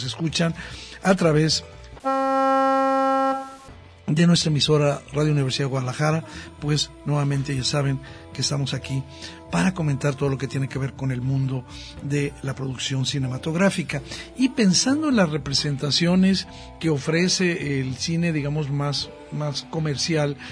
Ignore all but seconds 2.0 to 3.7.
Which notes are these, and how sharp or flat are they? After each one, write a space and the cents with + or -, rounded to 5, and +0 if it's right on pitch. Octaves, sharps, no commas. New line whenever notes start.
C4 +45